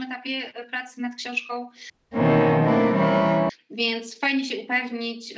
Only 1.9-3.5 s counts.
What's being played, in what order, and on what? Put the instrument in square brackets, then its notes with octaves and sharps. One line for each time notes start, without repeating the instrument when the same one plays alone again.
[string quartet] B2 D#3 E3 A#3 C4 C#4
A3 A#3 C4 D4 E4 B4
E3 G3 C#4 E4 A#4